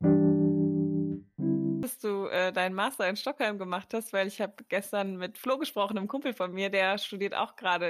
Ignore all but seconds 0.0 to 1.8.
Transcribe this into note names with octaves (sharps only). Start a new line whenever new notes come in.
G2 E3 G3 D4 G4
D3 G3 C4 E4